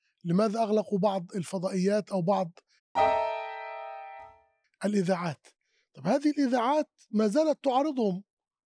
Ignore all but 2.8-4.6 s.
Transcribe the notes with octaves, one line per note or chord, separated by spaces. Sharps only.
A4 D#5 E5 G5 A#5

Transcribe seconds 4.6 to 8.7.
الإذاعات؟ طب هذه الإذاعات ما زالت تعارضهم.